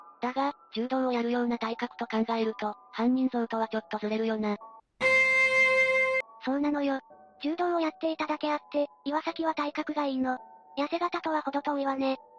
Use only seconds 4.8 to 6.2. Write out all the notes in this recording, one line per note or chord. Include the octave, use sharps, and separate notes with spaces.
C5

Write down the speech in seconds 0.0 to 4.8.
だが、柔道をやるような体格と考えると、犯人像とはちょっとずれるよな。